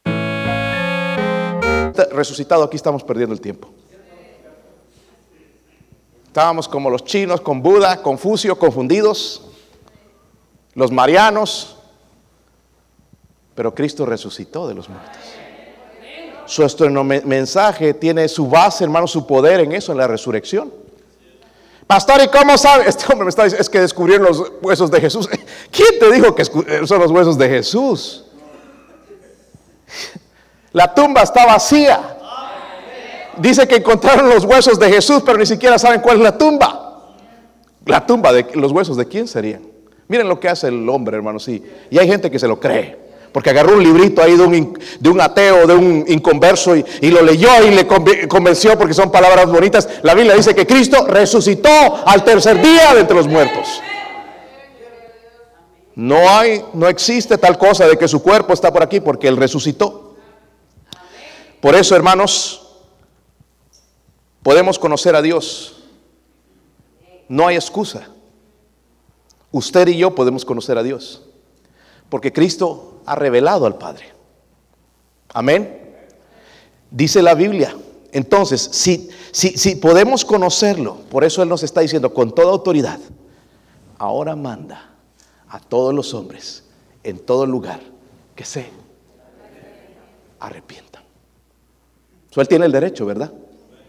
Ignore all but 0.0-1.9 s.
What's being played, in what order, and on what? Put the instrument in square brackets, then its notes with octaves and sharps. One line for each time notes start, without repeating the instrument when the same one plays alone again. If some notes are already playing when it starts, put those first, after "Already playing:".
[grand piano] A2 E3 [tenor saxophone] C#4
[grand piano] A1 F5
[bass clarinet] F3 [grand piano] A6
[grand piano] G#3 C5 [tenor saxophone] C4
[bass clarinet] D#2 [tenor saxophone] A#4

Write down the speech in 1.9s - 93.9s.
resucitado, aquí estamos perdiendo el tiempo. Estábamos como los chinos con Buda, Confucio, confundidos, los marianos, pero Cristo resucitó de los muertos. Su mensaje tiene su base, hermano, su poder en eso, en la resurrección. Pastor, ¿y cómo sabe? Este hombre me está diciendo, es que descubrieron los huesos de Jesús. ¿Quién te dijo que son los huesos de Jesús? La tumba está vacía. Dice que encontraron los huesos de Jesús, pero ni siquiera saben cuál es la tumba. La tumba de los huesos de quién serían. Miren lo que hace el hombre, hermano, sí. Y hay gente que se lo cree porque agarró un librito ahí de un, de un ateo, de un inconverso y, lo leyó y le convenció porque son palabras bonitas. La Biblia dice que Cristo resucitó al tercer día de entre los muertos. No hay, no existe tal cosa de que su cuerpo está por aquí porque Él resucitó. Por eso, hermanos, podemos conocer a Dios. No hay excusa. Usted y yo podemos conocer a Dios. Porque Cristo ha revelado al Padre. Amén. Dice la Biblia. Entonces, si, si, si podemos conocerlo, por eso Él nos está diciendo con toda autoridad, ahora manda a todos los hombres en todo lugar que se arrepientan. Eso Él tiene el derecho, ¿verdad?